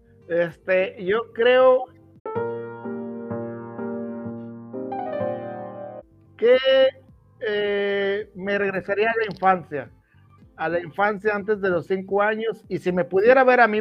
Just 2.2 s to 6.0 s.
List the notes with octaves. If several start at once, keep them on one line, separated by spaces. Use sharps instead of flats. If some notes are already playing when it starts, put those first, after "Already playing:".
A4
A#2 A#4
G3 A#3
A#2
G3 A#3
A#2
G3 C4 D#4
G5
F#5
D#5
D5
A#2 C5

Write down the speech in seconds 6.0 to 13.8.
que eh, me regresaría a la infancia, a la infancia antes de los cinco años, y si me pudiera ver a mí